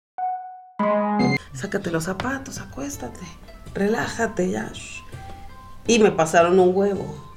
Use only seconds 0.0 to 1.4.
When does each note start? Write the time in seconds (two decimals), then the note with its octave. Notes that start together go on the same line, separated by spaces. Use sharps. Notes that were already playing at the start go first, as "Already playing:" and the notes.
0.18 F#5
0.79 G#3 B5 C6
1.19 C#3 F#3 B3 C7